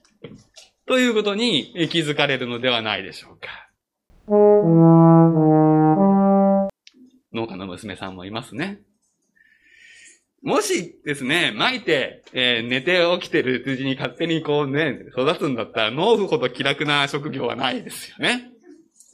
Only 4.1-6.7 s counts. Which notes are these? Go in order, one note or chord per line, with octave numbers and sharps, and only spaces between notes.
G#3
E3
D#3
G3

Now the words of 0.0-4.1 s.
ということに気づかれるのではないでしょうか。